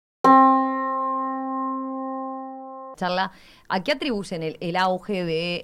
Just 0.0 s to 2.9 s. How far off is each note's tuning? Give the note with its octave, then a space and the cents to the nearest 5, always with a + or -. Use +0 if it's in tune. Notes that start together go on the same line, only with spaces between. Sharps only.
C4 +20